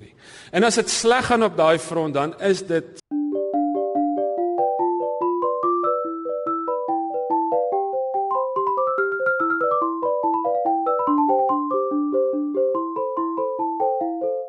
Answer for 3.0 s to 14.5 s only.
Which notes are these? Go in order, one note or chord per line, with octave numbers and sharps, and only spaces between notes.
D4
G4 D5
D4 F5
G4 D5
D4 F5
G4 D5
F4 F5
B4 D5 G5
F4 A5
B4 D5
F4 B5
B4 D5 C6
F4 D6
B4 D5 E6
E4
B4 D5
E4 E6
B4 D5 B5
E4 G5
B4 D5
E4 A5
B4 D5 F5
G4 G5
C5
G4 G5
C6
C5 B5
G4 C6
B5
C5 D6
E6
G4 F6
F6
C5
F6
E4 E6
F6
B4 D5 E6
D6
E4 C6
B4 D5 B5
E4 A5
B5
B4 D5 F5
F5
E4 G5
B4 D5 E6
B5
D4 C6
A5
G4 C5 G5
G5
D4 C6
G4 C5 D6
D4
G4 C5
D4
G4 C5
E4 C6
A4 C5 B5
E4 C6
A4 C5 B5
E4 A5
A4 C5 G5
E4 F5
A4 C5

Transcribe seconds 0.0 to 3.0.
nie. En as dit sleg gaan op daai front, dan is dit